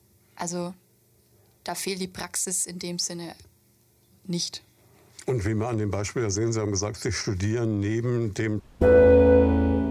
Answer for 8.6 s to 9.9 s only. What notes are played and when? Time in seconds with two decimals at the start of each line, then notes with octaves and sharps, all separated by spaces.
8.81 A1 E2 B4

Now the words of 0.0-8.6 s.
Also da fehlt die Praxis in dem Sinne nicht. Und wie wir an dem Beispiel ja sehen, Sie haben gesagt, Sie studieren neben dem